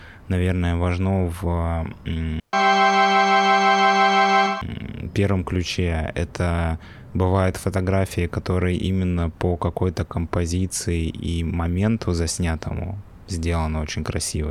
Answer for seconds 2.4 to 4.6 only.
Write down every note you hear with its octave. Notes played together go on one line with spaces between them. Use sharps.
G3 E5 G5 C6 C#6